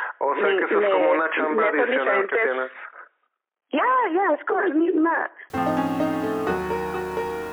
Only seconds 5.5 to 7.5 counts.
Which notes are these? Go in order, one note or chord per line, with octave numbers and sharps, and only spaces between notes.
A2 F3 C4
D#4
C#4
D#4
A3
D#2 D#3 F#3 F#4
A#4
F#4
A#4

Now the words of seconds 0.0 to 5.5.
O sea que eso es como una chamba adicional que tienes. Ya, ya, es como el misma